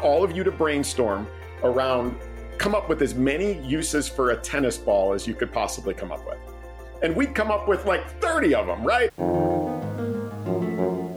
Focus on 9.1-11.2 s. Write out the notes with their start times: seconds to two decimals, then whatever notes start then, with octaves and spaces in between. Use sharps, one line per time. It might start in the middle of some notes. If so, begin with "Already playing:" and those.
9.19 F2 D#3
9.34 D#3
9.50 D#3
9.67 B3
9.82 G#2
9.98 A#3
10.14 G#2
10.31 G#2
10.46 F#2 F3
10.62 A3
10.78 F#2 F3